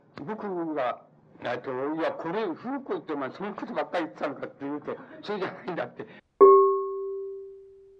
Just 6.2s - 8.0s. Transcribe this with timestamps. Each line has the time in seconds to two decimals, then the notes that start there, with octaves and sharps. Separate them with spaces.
6.41 G4